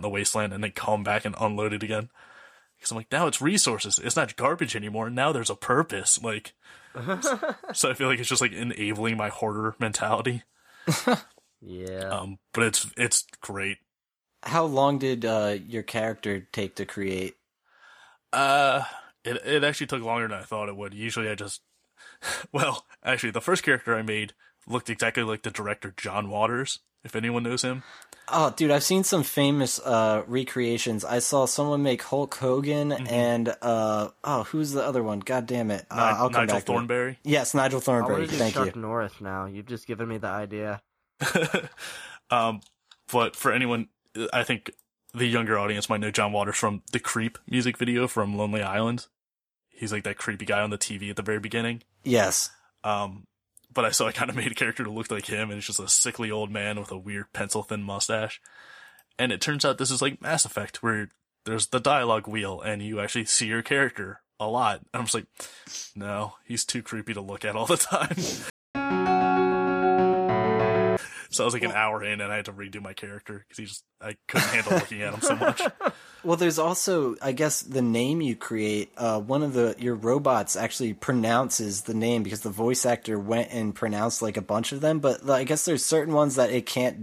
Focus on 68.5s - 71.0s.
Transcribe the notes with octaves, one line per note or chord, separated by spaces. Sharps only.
C#4
F#3
F#4
C#4
F#4
C#4
C#4
F#4
F#3
F#3
A2
A3
A2
F#3